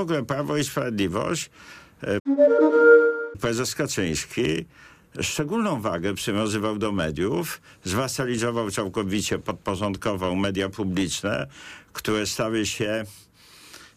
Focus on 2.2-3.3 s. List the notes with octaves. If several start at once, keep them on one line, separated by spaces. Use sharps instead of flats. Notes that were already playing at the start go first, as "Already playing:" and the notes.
C#4
D5
A#4
D#4
A#4